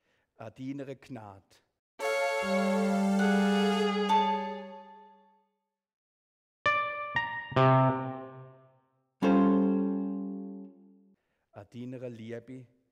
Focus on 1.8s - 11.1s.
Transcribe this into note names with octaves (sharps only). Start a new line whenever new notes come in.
A4 C#5 F5
G3
G#4 F#5
C#5 A5
D5
A#5
C3
G3 C#4 F4 A4 C5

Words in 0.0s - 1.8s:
an deiner Gnade,